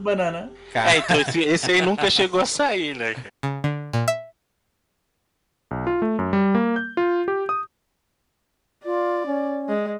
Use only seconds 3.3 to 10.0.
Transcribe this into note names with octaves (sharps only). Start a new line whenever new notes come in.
C#3
D3
A#2
E5
B1
F4
A3
F#2
G3
A#3
G6
F4
G4
D#6
F4 D5
C#4
G#3